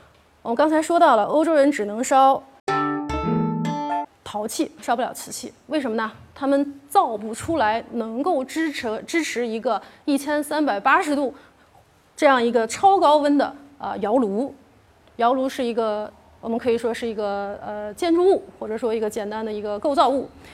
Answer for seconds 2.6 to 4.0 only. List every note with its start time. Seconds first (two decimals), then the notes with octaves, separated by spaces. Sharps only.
2.68 D3 G4
3.09 C#2 D#4 A4
3.23 E3 G#3 A#3
3.65 D4
3.90 F5 A5